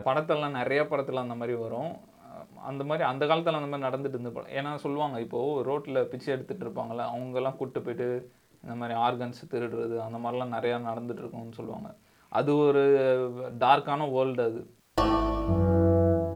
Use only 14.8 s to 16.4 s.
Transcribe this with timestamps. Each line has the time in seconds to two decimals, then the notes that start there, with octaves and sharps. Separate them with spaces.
14.98 G#1 A3 E4 D5
15.48 F#2 E3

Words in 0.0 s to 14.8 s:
படத்தெல்லாம் நிறைய படத்தில் அந்த மாதிரி வரும். அந்த மாதிரி அந்த காலத்தில் அந்த மாதிரி நடந்துட்டு இருந்து ஏன்னா சொல்லுவாங்க இப்போது ரோட்டில் பிச்சை எடுத்துகிட்டு இருப்பாங்களே அவங்கெல்லாம் கூப்பிட்டு போயிட்டு இந்த மாதிரி ஆர்கன்ஸ் திருடுறது அந்த மாதிரிலாம் நிறையா நடந்துட்டு இருக்கும்னு சொல்லுவாங்க. அது ஒரு டார்க்கான வேர்ல்டு அது.